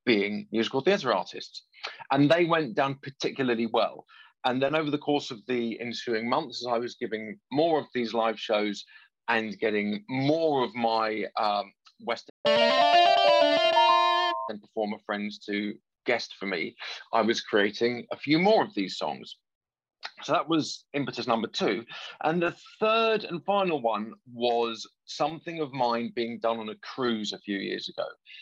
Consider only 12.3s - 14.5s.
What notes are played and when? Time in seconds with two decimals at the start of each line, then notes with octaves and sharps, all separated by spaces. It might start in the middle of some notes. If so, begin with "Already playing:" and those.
12.45 A3 D5
12.57 A#3 E5
12.70 C4
12.78 D4 F5
12.93 F4 F5
13.05 G4
13.08 E5
13.17 G4
13.24 E4 D5
13.40 D4 E5
13.52 E5
13.57 F4
13.64 E5
13.73 F4 A#5
13.88 C6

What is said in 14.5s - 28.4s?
End performer friends to guest for me, I was creating a few more of these songs. So that was impetus number two. And the third and final one was something of mine being done on a cruise a few years ago.